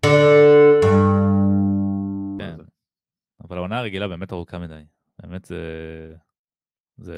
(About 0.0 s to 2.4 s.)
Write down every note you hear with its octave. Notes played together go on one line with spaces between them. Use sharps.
D3
G2